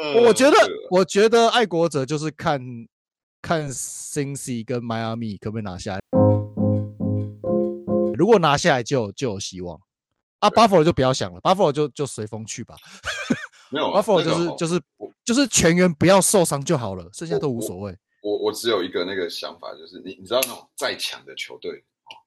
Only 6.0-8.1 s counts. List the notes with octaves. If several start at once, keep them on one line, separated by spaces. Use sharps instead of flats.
G#2 G#3 C4
G#2 G#3 C4
G#2 G#3 C4
G#3 F4 C5
G#3 F4 C5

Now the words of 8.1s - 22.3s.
如果拿下来就，就就有希望。啊，Buffalo 就不要想了，Buffalo 就就随风去吧。没有，Buffalo 就是、那个、就是 就是全员不要受伤就好了，剩下都无所谓。我我，我只有一个那个想法，就是你你知道那种再强的球队，